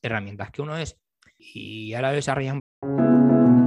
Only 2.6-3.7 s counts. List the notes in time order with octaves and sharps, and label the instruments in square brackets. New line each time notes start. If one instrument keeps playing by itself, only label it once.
[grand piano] C#3
G#3 B3 E4
C#3
G#3 B3 E4
B2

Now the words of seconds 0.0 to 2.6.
herramientas. Que uno es y ahora lo desarrollas un